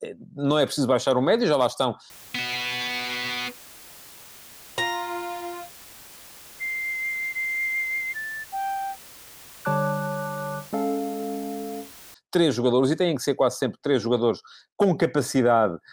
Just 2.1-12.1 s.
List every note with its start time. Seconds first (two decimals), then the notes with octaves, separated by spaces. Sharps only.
2.35 B3 F#4
4.78 F4 A#5
6.60 C7
7.35 C7
8.15 A6
8.52 G5
9.65 D3 G3 C#5 A5 D6 F#6
10.73 G#3 C#4 A4 F5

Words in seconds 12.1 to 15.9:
três jogadores e têm que ser quase sempre três jogadores com capacidade